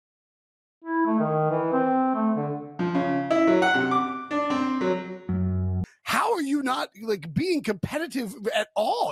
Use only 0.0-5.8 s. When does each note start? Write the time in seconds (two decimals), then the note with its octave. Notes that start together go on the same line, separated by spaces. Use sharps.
0.84 E4
1.06 A3
1.19 D#3
1.50 E3
1.73 C4
2.15 A3
2.36 D3
2.79 F3
2.95 C#3
3.30 E4
3.47 F#3
3.62 F#5
3.74 C3
3.91 D6
4.31 D4
4.50 C4
4.81 F#3
5.29 F#2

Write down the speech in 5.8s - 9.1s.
How are you not like being competitive at all?